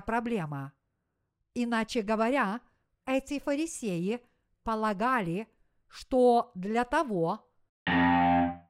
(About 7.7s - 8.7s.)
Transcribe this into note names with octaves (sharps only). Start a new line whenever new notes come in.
F2